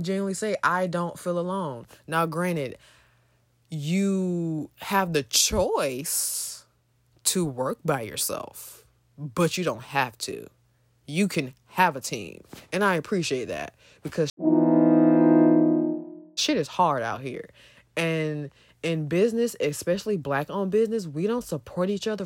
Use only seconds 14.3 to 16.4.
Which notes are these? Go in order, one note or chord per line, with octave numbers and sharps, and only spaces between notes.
E3 F3 B3 D#4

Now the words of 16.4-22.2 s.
shit is hard out here. And in business, especially black owned business, we don't support each other